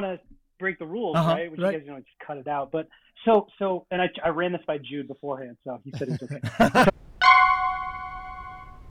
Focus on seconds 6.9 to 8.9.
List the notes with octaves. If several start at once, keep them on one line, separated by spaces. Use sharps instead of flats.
F#5 C6 C#6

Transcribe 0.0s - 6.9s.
to break the rules, Uh-huh, right? Which right. you guys you know just cut it out. But so so, and I I ran this by Jude beforehand, so he said it's okay.